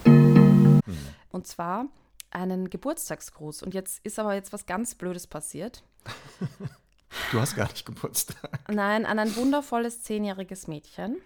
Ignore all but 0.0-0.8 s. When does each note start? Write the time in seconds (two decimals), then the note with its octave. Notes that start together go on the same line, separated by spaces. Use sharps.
0.05 D3 G3 A#3 F4 A#4
0.35 D3 G3 A#3 F4 A#4
0.65 D3